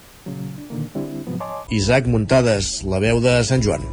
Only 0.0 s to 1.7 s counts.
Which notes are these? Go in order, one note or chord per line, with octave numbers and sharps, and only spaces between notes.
A#2 C#3 F#3
D4
A#2 D3 D#3 A#3
D3 G3 C4 D4 E4
G#2 C3 F3 F#3 B3
C#5 D#5 G#5 A5 C6 D6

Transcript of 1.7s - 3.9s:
Isaac Muntades, la veu de Sant Joan.